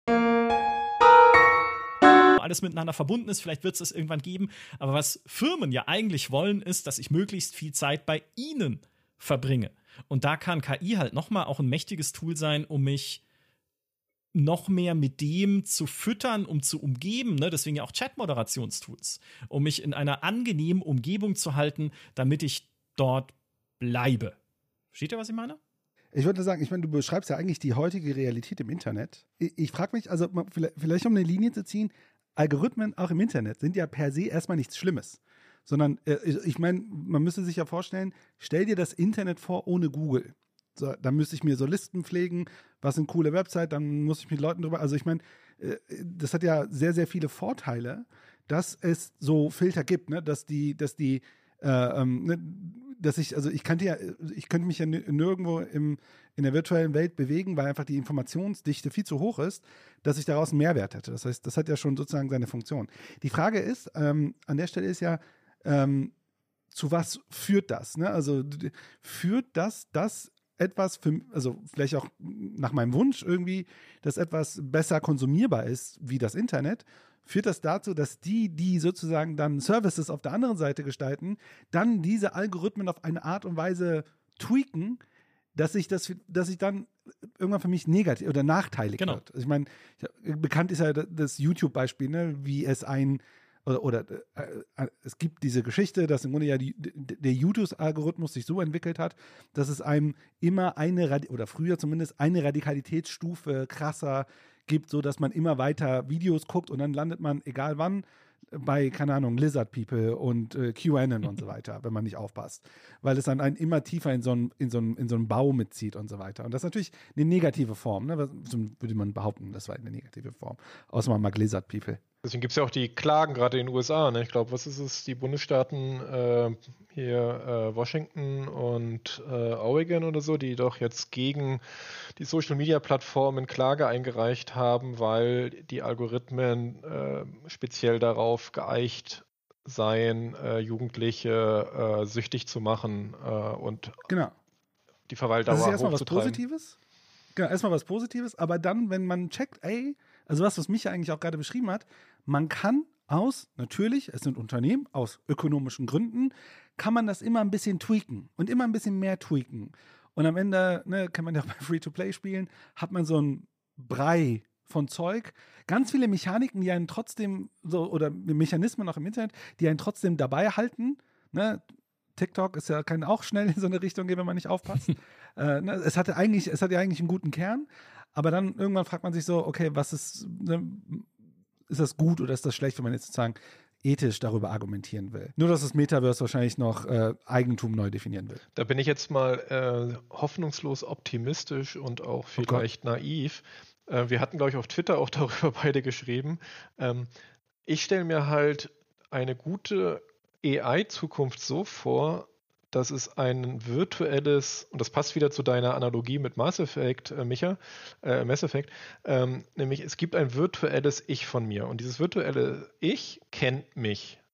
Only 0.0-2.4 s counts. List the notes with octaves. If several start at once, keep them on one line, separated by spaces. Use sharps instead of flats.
A#3
G#5
A#4 B4 G#5 A#5 D#6 E6
C#6 E6 A#6 C#7
D4 F#4 F#5 C6 E6 G#6